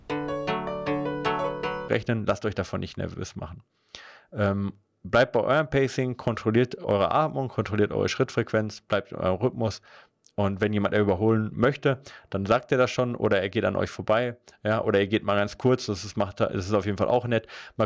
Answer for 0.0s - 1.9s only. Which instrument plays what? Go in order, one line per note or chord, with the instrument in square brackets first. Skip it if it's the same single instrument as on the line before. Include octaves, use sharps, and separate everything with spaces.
[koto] D3 [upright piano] B4
[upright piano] C#5
[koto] F#3 A3
[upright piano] D5
[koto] D3 [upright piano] C#5
[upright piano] B4
[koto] F#3 A3 [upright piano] A4
[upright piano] C#5
B4
[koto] F#3 [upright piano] B4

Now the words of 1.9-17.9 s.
rechnen, lasst euch davon nicht nervös machen. Ähm, bleibt bei eurem Pacing, kontrolliert eure Atmung, kontrolliert eure Schrittfrequenz, bleibt in eurem Rhythmus Und wenn jemand überholen möchte, dann sagt er das schon oder er geht an euch vorbei, ja, oder er geht mal ganz kurz, das ist, macht, das ist auf jeden Fall auch nett. Mal